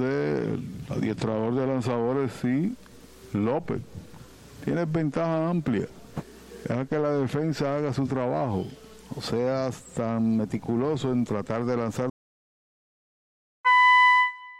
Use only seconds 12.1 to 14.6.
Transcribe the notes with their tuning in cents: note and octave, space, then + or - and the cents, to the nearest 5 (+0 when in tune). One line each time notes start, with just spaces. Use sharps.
B5 +15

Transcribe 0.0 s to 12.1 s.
del adiestrador de lanzadores y López. Tiene ventaja amplia. Deja que la defensa haga su trabajo no seas tan meticuloso en tratar de lanzar